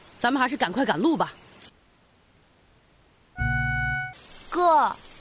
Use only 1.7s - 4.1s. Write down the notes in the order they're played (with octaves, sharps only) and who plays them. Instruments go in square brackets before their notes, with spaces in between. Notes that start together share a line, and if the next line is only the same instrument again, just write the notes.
[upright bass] A#1 C#3 [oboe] F#5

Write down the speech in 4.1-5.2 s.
哥，